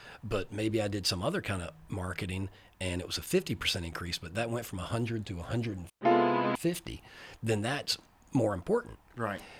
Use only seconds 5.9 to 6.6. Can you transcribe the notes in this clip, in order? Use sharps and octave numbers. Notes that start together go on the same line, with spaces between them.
C3 G#3 B3 E4 F4 A4